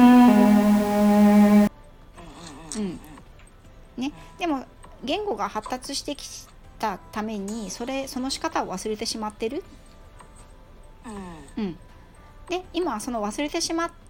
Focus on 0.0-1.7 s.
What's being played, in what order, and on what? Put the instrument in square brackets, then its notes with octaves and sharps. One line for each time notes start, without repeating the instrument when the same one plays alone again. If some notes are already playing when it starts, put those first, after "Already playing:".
Already playing: [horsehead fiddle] B3
G#3
G#3